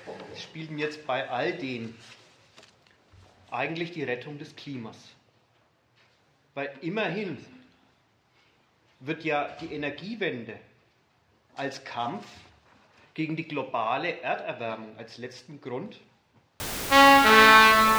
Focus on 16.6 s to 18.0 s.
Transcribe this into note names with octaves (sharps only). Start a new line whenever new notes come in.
C#4
A3